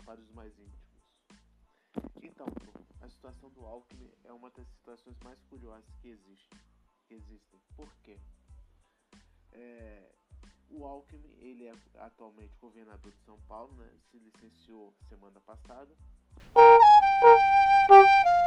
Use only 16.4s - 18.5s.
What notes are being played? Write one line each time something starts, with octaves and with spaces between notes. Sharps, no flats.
A#4 G5
A#5
G#5
G5
A#4
G4 G5
F5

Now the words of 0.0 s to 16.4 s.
para os mais íntimos. Então, a situação do Alckmin é uma das situações mais curiosas que, existe, que existem. Por quê? É, o Alckmin, ele é atualmente governador de São Paulo, né? se licenciou semana passada,